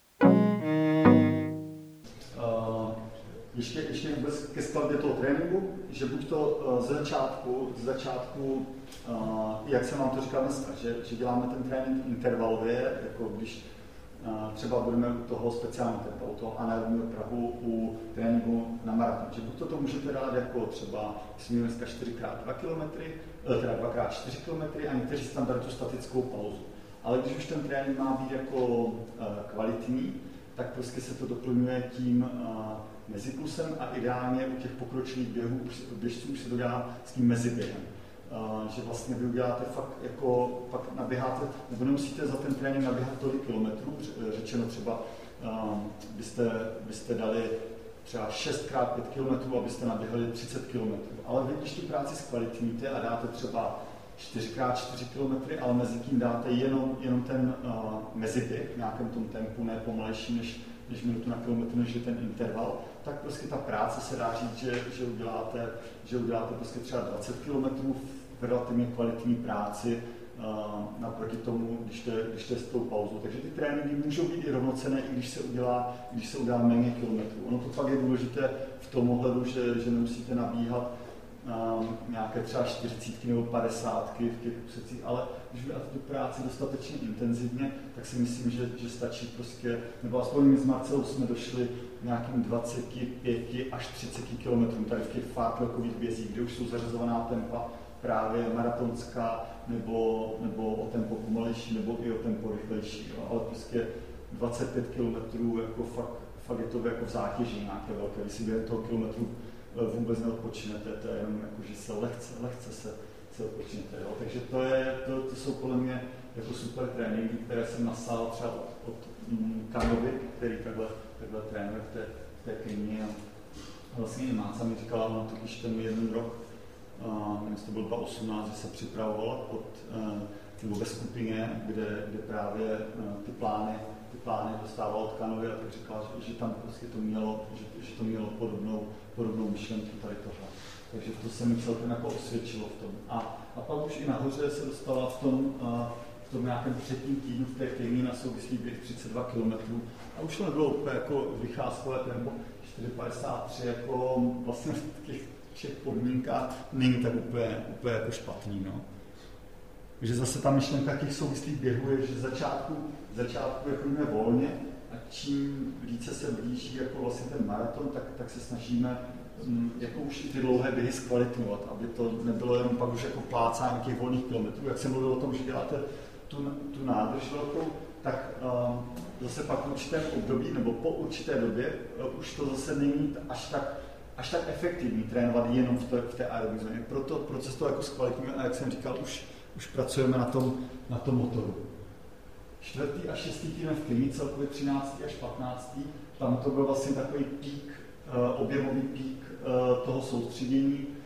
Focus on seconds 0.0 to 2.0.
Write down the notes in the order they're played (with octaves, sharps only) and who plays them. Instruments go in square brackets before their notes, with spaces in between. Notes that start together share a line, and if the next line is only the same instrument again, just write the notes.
[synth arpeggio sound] B2 F#3 C#4 B4 [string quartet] G#3
[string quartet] D#3
[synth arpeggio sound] G#2 F#3 B3 F#4 B4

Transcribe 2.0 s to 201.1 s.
uh, ještě, ještě vůbec ke stavbě toho tréninku, že buď to uh, ze začátku, ze začátku uh, jak jsem vám to říkal dneska, že, že děláme ten trénink intervalově, jako když uh, třeba budeme u toho speciálního tempa, u toho anaerobního prahu, u tréninku na maraton. Že buď to, to můžete dát jako třeba, jsme dneska 4x2 km, teda 2x4 km a někteří si tam dali tu statickou pauzu. Ale když už ten trénink má být jako kvalitní, tak prostě se to doplňuje tím meziplusem a ideálně u těch pokročilých běhů, běžců se to dělá s tím meziběhem. že vlastně vy uděláte fakt jako, pak naběháte, nebo nemusíte za ten trénink naběhat tolik kilometrů, řečeno třeba byste, byste dali třeba 6x5 km, abyste naběhali 30 km. Ale vy, když tu práci zkvalitníte a dáte třeba 4x4 km, ale mezi tím dáte jenom, jenom ten uh, meziběh v nějakém tom tempu, ne pomalejší než, než minutu na kilometr, než je ten interval, tak prostě ta práce se dá říct, že, že uděláte, že uděláte prostě třeba 20 km v relativně kvalitní práci, naproti tomu, když je, když je s tou pauzou. Takže ty tréninky můžou být i rovnocené, i když se udělá, když se udělá méně kilometrů. Ono to pak je důležité v tom ohledu, že, že nemusíte nabíhat um, nějaké třeba 40 nebo 50 v těch úsecích, ale když uděláte tu práci dostatečně intenzivně, tak si myslím, že, že stačí prostě, nebo aspoň my s Marcelou jsme došli nějakým 25 až 30 km tady v těch fartlekových bězích, kde už jsou zařazovaná tempa právě maratonská, nebo, nebo o tempo pomalejší, nebo i o tempo rychlejší. Jo. Ale prostě 25 km jako fakt, fakt je to jako v zátěži nějaké velké. Když si během toho kilometru eh, vůbec neodpočinete, to je jenom jako, že se lehce, lehce se, se odpočinete. Jo. Takže to, je, to, to jsou podle mě jako super tréninky, které jsem nasál třeba od, od mm, Kanovy, který takhle, takhle trénuje v té, v té Keni. A vlastně i Máca mi říkala, no když ten jeden rok uh, to byl 2018, že se připravoval pod, uh, nebo ve skupině, kde, kde právě uh, ty plány ty plány dostával od Kanovy a tak říkal, že, že tam prostě to mělo, že, že to mělo podobnou, podobnou myšlenku tady tohle. Takže to se mi celkem jako osvědčilo v tom. A, a pak už i nahoře se dostala v tom, uh, tom nějakém třetím týdnu v té Keni na souvislý běh 32 km a už to nebylo úplně jako vycházkové tempo 4,53, jako vlastně v těch všech podmínkách není tak úplně, úplně jako špatný. No. Že zase ta myšlenka těch souvislých běhů je, že začátku, začátku je volně a čím více se blíží jako vlastně ten maraton, tak, tak se snažíme mm, jako už ty dlouhé běhy zkvalitňovat, aby to nebylo jenom pak už jako plácání těch volných kilometrů. Jak jsem mluvil o tom, že děláte tu, tu nádrž velkou, tak um, zase pak v určitém období nebo po určité době uh, už to zase není až tak až tak efektivní trénovat jenom v, té, v té aerobní zóně. Proto proces to jako zkvalitňujeme a jak jsem říkal, už, už pracujeme na tom, na tom motoru. Čtvrtý a šestý týden v Kyni, celkově 13. až 15. Tam to byl vlastně takový pík, uh, objemový pík uh, toho soustředění,